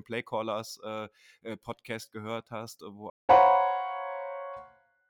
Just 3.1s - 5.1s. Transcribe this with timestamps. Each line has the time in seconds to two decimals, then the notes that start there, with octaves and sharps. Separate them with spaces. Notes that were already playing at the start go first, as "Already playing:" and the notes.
3.29 C5 C#5 F5 F#5 A#5 B5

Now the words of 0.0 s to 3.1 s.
Playcallers äh, äh, Podcast gehört hast, wo